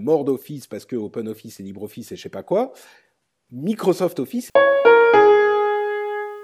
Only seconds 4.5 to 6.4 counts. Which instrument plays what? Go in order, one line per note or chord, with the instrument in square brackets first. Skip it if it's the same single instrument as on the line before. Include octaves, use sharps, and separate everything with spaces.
[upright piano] C#5
A#4
G#4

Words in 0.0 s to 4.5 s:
mort d'Office parce que OpenOffice et LibreOffice et je sais pas quoi, Microsoft Office